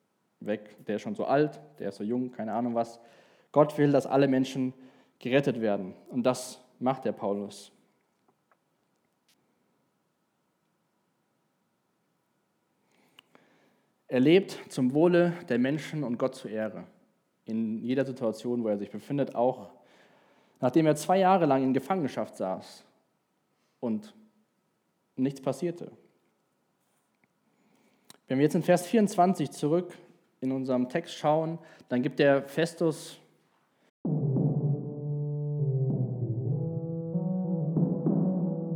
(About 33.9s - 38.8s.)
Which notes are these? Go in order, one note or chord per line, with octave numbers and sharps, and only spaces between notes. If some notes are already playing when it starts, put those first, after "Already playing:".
D3
C3
D3
C3
D3
C3
B2
A2
C3
D3
E3
F#3
E3
D3
E3
F#3
E3